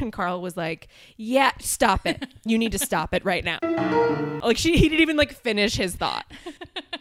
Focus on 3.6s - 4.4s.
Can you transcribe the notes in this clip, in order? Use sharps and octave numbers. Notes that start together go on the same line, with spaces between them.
E4
B1
A#4
D3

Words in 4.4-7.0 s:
Like, she, he didn't even like finish his thought.